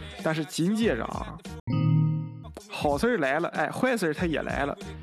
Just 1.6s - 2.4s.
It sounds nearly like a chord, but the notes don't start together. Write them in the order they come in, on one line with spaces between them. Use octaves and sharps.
A#2 C4 D#3